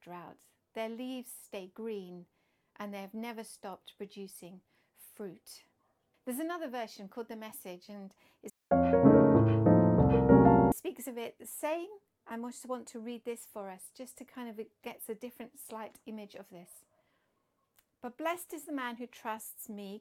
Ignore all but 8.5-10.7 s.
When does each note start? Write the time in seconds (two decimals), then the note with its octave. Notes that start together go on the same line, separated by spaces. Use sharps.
8.71 F2 C#5 F5
8.93 A#4 C#5
9.03 C#3 A3 D#4
9.13 A#4 C#5
9.34 A2 A#4
9.66 F3 A#3 D#4 A4 C5
9.98 C2 A4
10.13 A#4
10.29 C3 F#3 A3 C#4 A#4 C#5
10.45 F5 A5